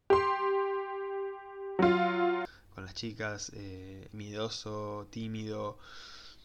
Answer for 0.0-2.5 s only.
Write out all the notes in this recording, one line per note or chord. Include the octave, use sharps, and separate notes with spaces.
G4 C6
F#3 F4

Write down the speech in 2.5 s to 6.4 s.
con las chicas. Eh, miedoso, tímido.